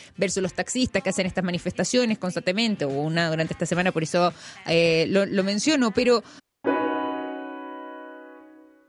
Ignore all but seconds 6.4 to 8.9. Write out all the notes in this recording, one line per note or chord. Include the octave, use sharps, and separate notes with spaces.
C#4 D#4 F#4 B4 C#5 D#5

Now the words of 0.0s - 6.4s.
versus los taxistas que hacen estas manifestaciones constantemente, hubo una durante esta semana, por eso eh, lo, lo menciono, pero